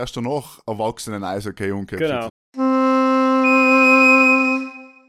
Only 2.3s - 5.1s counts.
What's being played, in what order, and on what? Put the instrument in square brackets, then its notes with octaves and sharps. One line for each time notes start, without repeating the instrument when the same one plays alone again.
[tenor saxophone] C4
[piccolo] D#7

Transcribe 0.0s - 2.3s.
erst danach Erwachsenen Eishockey umgekehrt Genau.